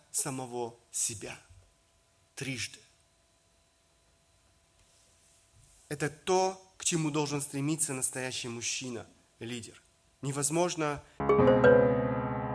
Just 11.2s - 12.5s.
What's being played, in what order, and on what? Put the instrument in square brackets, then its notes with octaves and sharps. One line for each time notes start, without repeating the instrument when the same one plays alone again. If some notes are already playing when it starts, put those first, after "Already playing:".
Already playing: [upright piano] C#2
[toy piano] G#4
[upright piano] B2 G#3 C4
[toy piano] C5
[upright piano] C#2 [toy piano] B4 C#5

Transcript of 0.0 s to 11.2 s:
самого себя. Трижды. Это то, к чему должен стремиться настоящий мужчина, лидер. Невозможно